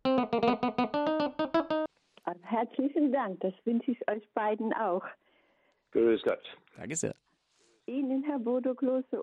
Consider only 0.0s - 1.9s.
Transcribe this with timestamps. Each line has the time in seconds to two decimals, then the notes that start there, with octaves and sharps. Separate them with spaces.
0.05 C4
0.18 B3
0.33 A#3
0.43 A#3
0.48 B3
0.63 B3
0.78 B3
0.94 D4
1.07 D#4
1.20 D4
1.39 D#4
1.54 E4
1.70 D#4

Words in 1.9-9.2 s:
Herzlichen Dank, das wünsche ich euch beiden auch. Grüß Gott. Danke sehr. Ihnen, Herr Bodoklose,